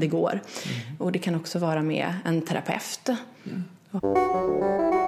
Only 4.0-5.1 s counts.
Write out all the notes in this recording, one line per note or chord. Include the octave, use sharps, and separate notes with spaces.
G2
F#4
F#3
D2
G3
E4
F#4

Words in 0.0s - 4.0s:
det går. Och det kan också vara med en terapeut och